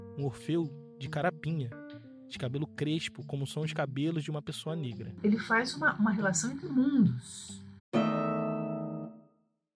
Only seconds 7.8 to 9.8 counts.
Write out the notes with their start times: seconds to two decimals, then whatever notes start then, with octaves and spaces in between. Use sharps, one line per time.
7.93 E2 D#3 A3 D#5 E5